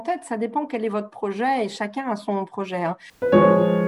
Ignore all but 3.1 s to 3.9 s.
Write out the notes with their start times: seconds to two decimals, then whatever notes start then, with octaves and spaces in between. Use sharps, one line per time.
3.22 B4
3.32 F3 G#3 C#5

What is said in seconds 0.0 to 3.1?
tête. Ça dépend quel est votre projet et chacun a son projet. Hein.